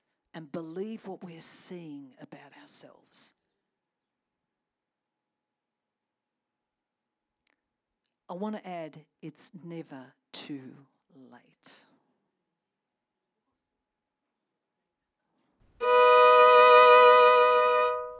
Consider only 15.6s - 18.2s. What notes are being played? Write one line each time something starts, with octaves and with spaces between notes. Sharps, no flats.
B4 D#5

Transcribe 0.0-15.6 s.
and believe what we're seeing about ourselves. I want to add it's never too late.